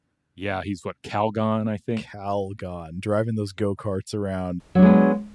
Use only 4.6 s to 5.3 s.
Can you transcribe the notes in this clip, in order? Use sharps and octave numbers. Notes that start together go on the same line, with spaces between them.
F#3 G#3 B3 D4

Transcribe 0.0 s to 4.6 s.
Yeah, he's what Kalgan, I think. Kalgan, driving those go karts around